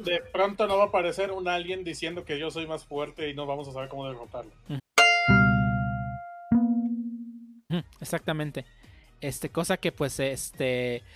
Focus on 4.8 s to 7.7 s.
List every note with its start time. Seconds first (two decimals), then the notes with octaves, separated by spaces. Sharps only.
4.98 F5
5.28 C#2 B2 G3
6.52 A#3 B3